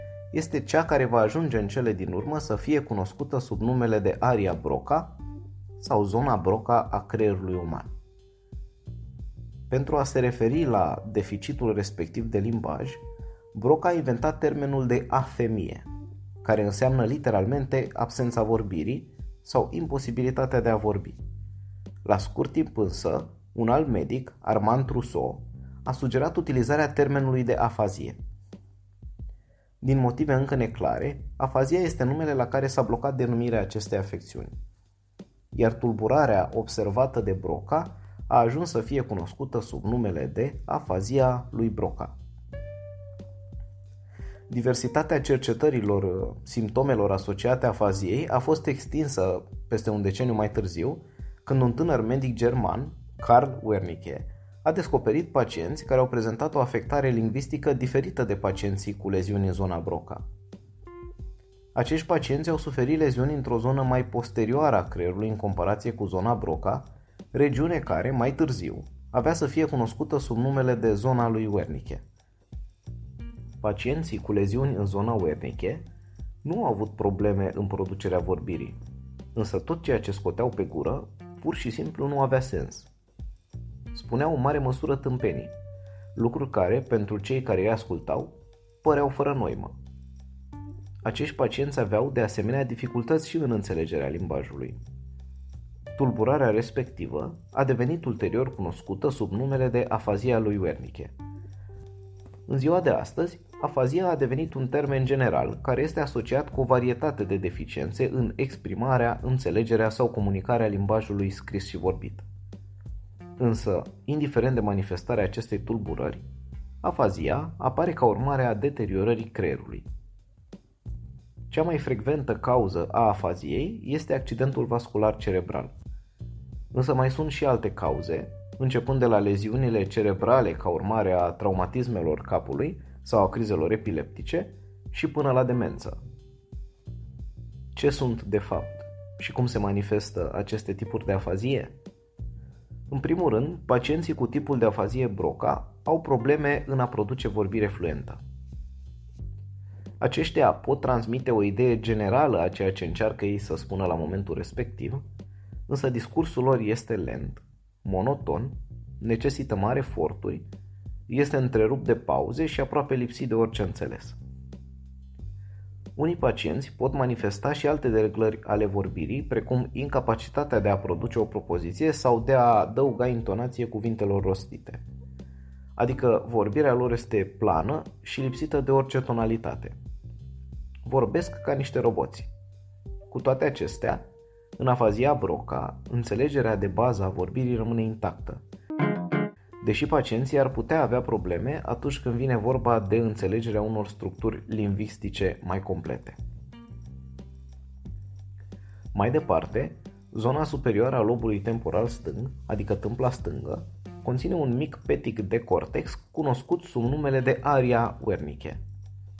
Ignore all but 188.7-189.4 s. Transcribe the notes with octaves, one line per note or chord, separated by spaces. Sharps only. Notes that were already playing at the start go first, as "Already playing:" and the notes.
Already playing: D#4
D3 F3 G#3
F2
D3 F3 G#3